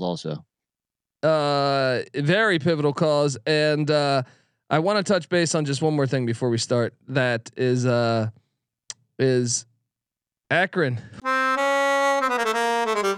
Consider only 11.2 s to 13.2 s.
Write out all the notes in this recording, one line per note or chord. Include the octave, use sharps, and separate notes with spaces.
C4
C#4
C4
B3
A#3
A3
A#3
A3
G#3
G3